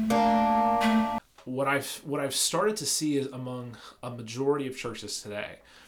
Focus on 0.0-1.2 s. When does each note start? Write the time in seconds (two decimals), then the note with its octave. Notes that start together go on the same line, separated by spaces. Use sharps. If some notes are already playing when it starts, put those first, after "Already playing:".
Already playing: A3
0.10 A#3 D4
0.82 A3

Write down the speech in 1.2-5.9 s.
what I've what I've started to see is among a majority of churches today,